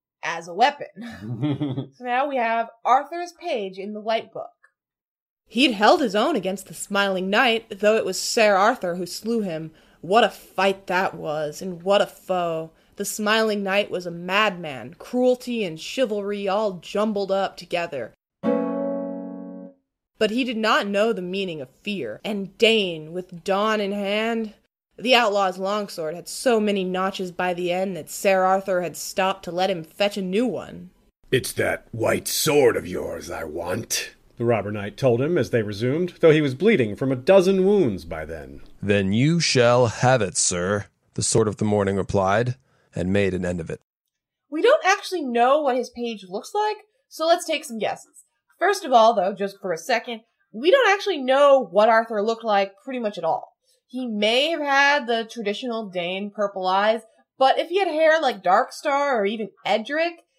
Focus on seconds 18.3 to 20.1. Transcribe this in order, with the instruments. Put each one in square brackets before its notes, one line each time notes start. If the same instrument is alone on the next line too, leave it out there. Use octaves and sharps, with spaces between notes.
[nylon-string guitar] F#3 A3 A#3 C#4 B4 C5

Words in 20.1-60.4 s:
But he did not know the meaning of fear, and Dayne, with dawn in hand. The outlaw's longsword had so many notches by the end that Sir Arthur had stopped to let him fetch a new one. It's that white sword of yours I want, the robber knight told him as they resumed, though he was bleeding from a dozen wounds by then. Then you shall have it, sir, the sword of the morning replied, and made an end of it. We don't actually know what his page looks like, so let's take some guesses. First of all, though, just for a second, we don't actually know what Arthur looked like pretty much at all. He may have had the traditional Dayne purple eyes, but if he had hair like Darkstar or even Edric,